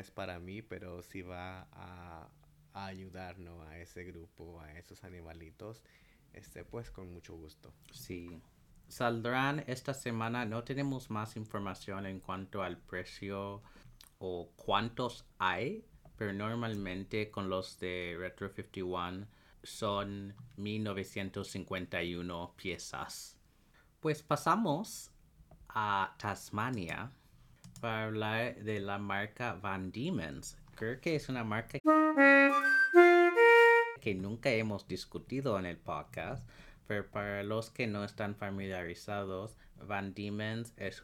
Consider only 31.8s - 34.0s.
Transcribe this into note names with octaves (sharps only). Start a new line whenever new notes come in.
D#4
C#4
D6
G6
F4
A#4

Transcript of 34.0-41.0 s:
que nunca hemos discutido en el podcast, pero para los que no están familiarizados, Van Diemen's es